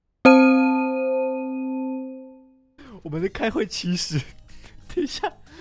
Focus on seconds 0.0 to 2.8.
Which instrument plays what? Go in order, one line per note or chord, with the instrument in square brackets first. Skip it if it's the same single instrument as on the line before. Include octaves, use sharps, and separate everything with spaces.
[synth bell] C4 C5 A5 D#7